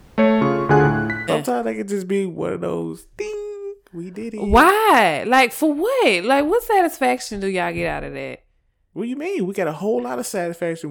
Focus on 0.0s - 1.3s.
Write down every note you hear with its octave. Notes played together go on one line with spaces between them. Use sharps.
A3 C#5 C#7
C#3 F4 C#6
D2 D3 F4 G#4 G#5 F#6
A2
B6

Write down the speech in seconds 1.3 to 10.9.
Sometimes they can just be one of those. Ding, we did it. why? Like, for what? Like, what satisfaction do y'all get out of that? What do you mean? We got a whole lot of satisfaction.